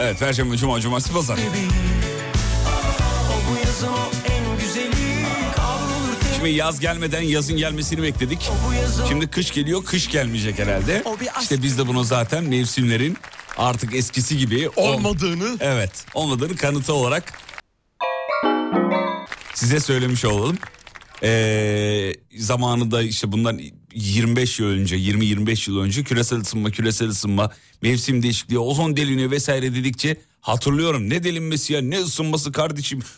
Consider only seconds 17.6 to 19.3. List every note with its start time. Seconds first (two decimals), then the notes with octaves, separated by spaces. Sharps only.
18.01 C5 E5 F5 B5
18.29 D5 D#5 C#6 D6 F6
18.43 B3 D#4 F#4 G#4 G#5
18.72 F#3 G#3 C#4 F4 C5
18.91 C#5 D#5 A#5 C6 D6
19.07 B5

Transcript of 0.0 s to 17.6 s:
Evet perşembe, cuma, cumartesi, pazar. Şimdi yaz gelmeden yazın gelmesini bekledik. Şimdi kış geliyor, kış gelmeyecek herhalde. İşte biz de bunu zaten mevsimlerin artık eskisi gibi ol- Olmadığını Evet, olmadığını kanıtı olarak